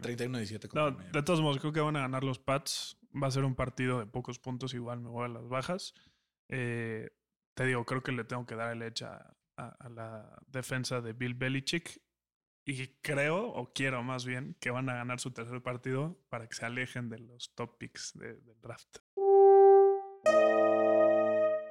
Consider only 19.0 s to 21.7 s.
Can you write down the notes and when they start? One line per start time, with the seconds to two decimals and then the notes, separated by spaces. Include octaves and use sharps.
19.19 G4
20.26 A2 D#5